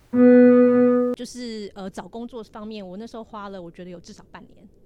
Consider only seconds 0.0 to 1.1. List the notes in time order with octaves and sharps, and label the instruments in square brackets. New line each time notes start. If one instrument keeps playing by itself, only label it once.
[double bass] B3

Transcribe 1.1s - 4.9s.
就是呃找工作方面，我那时候花了我觉得有至少半年，